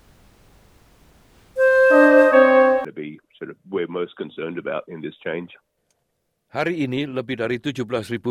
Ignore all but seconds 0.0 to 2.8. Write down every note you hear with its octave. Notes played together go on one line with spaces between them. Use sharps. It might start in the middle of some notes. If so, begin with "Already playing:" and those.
C5
D4 D#5
C4 C5 C#5